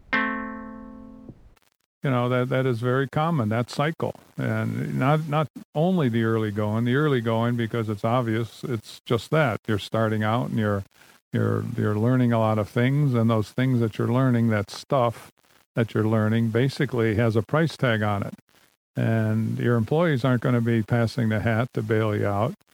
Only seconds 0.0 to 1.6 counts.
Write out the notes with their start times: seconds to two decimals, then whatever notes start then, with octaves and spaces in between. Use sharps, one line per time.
0.13 A3 C4